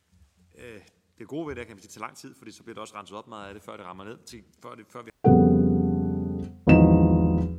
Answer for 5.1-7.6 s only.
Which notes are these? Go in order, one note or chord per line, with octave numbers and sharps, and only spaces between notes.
F2 C#3 G3 B3 A4 F#5
G#1 E2 F3 D#4 E7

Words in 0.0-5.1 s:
Øh, det gode ved det er, kan vi sige, til lang tid, fordi så bliver det også renset op meget af det, før det rammer ned, til, før, det, før vi